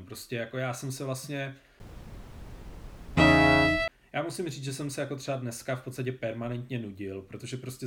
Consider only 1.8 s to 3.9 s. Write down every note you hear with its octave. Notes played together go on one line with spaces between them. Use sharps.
E2 C#3 D#4 E5